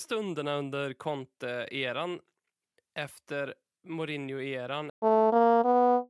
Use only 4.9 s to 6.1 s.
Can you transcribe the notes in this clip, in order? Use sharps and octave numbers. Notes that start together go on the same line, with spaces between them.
A3
A#3
B3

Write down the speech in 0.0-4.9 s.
stunderna under Conte-eran, efter Mourinho-eran,